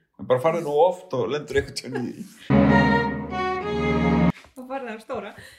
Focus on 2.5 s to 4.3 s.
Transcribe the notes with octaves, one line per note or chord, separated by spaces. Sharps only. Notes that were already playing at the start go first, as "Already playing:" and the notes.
Already playing: D#2 C#3 G#3 B3
A#4
F#4
D#2 C#3 F3 A#3 D#4 G#4